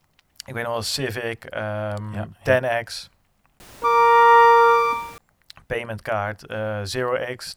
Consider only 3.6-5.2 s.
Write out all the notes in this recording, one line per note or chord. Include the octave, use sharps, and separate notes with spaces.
A#4 D6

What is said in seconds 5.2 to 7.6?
Payment Card, uh, Zero X.